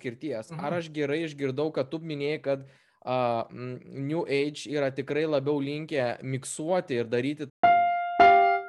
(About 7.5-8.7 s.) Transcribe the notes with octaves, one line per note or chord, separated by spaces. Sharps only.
F5
G4 F5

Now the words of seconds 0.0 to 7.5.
skirties. Mhm. Ar aš gerai išgirdau, kad tu minėjai, kad uh, New Age yra tikrai labiau linkę miksuoti ir daryti